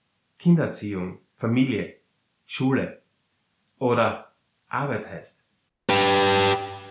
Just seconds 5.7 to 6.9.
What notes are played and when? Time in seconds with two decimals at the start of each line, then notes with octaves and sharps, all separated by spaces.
5.89 G4 B4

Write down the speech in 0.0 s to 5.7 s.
Kindererziehung, Familie, Schule oder Arbeit heißt,